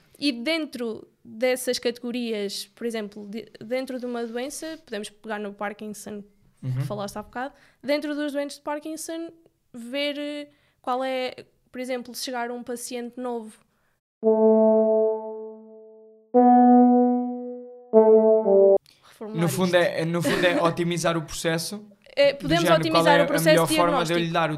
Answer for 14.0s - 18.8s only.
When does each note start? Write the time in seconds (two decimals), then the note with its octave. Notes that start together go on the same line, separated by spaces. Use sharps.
14.24 A3
16.35 B3
17.93 A3
18.45 G3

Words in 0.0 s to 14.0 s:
E dentro dessas categorias, por exemplo, de- dentro de uma doença, podemos pegar no Parkinson, Uhum. que falaste há bocado, dentro dos doentes de Parkinson, ver eh, qual é, por exemplo, se chegar um paciente novo,